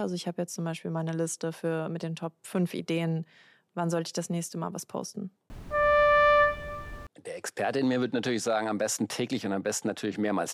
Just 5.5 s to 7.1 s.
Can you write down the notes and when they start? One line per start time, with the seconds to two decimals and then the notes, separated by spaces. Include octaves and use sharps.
5.73 D5